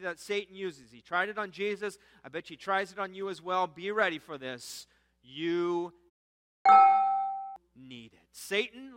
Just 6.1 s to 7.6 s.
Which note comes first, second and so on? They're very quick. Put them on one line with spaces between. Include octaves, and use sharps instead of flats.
G5 E6 A5